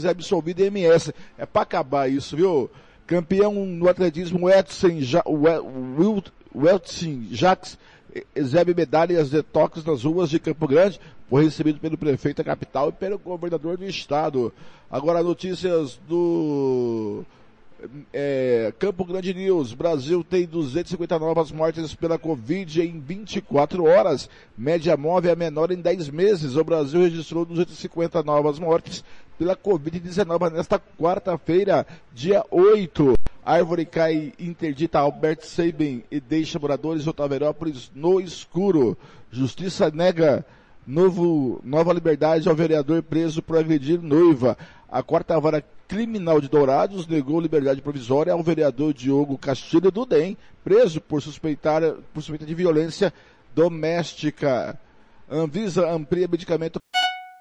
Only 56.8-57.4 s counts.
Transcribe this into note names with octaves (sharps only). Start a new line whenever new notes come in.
F#5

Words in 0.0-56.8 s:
é absolvido em MS. É para acabar isso, viu? Campeão no atletismo Edson, ja, Weltsin Jacques exebe medalhas de toques nas ruas de Campo Grande. Foi recebido pelo prefeito da capital e pelo governador do estado. Agora notícias do é, Campo Grande News, Brasil tem 250 novas mortes pela Covid em 24 horas. Média móvel é a menor em 10 meses. O Brasil registrou 250 novas mortes pela Covid-19 nesta quarta-feira, dia 8. Árvore cai interdita Albert Sabin e deixa moradores de Otaverópolis no escuro. Justiça nega novo, nova liberdade ao vereador preso por agredir noiva. A quarta vara criminal de Dourados negou liberdade provisória ao vereador Diogo Castilho do DEM, preso por suspeitar por suspeita de violência doméstica. Anvisa amplia medicamento